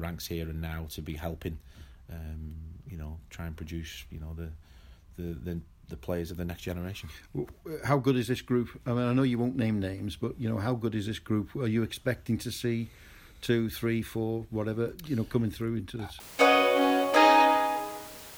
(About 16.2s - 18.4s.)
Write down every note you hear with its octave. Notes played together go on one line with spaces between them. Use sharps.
C#4 F#4 B4 D#5 F#5
C#4
C#4 D#4 G#4 B4 D#5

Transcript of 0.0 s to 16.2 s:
ranks here and now to be helping, um, you know, try and produce you know the the the the players of the next generation. How good is this group? I mean, I know you won't name names, but you know, how good is this group? Are you expecting to see two, three, four, whatever, you know, coming through into the